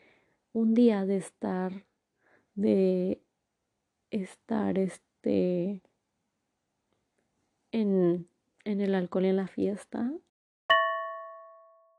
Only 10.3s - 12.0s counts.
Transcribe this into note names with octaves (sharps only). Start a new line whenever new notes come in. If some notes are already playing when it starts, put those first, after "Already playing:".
E5 C#6 A6 A#6 F#7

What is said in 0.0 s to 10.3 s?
un día de estar, de estar, este, en en el alcohol en la fiesta,